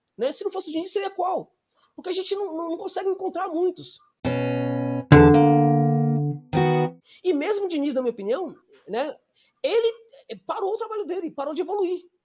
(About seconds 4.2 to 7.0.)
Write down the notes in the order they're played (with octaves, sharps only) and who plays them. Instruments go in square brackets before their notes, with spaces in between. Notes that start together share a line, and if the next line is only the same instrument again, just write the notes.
[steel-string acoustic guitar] B2 C#4
[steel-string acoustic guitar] E2 A5 [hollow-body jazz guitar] D3
[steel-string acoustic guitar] A#3
D#3 B3 F#4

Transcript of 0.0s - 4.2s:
Né? Se não fosse o Diniz, seria qual? Porque a gente não, não consegue encontrar muitos.